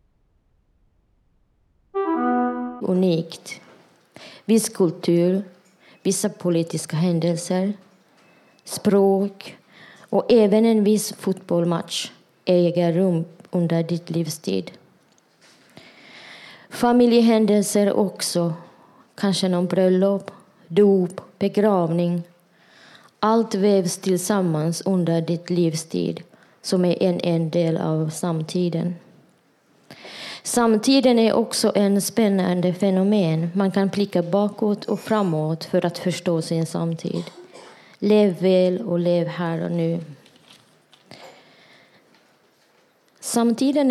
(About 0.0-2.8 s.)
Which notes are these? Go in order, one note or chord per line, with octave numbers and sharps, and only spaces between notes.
G4
E4
B3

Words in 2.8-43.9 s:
unikt. Viss kultur, vissa politiska händelser, språk och även en viss fotbollsmatch äger rum under ditt livstid. Familjehändelser också, kanske någon bröllop, dop, begravning. Allt vävs tillsammans under ditt livstid som är en, en del av samtiden. Samtiden är också en spännande fenomen. Man kan blicka bakåt och framåt för att förstå sin samtid. Lev väl och lev här och nu. Samtiden